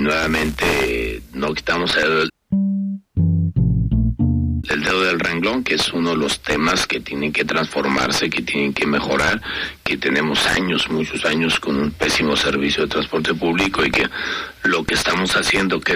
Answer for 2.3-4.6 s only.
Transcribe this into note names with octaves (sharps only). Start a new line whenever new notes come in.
G3
F#2 E3
A1 C3 F3
A#1 A3
E2 C3 A#3 D4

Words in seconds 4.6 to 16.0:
dedo del renglón, que es uno de los temas que tienen que transformarse, que tienen que mejorar, que tenemos años, muchos años con un pésimo servicio de transporte público y que lo que estamos haciendo, que